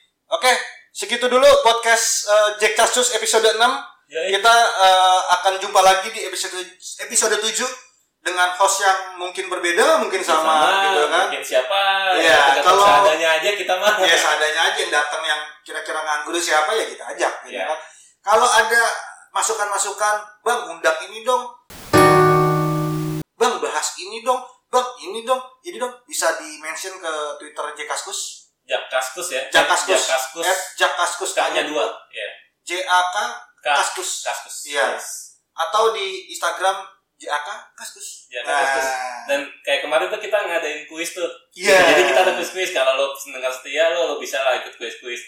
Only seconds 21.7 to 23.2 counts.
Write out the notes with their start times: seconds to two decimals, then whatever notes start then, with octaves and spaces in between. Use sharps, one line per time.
21.94 D#3 D4 F#4 C#6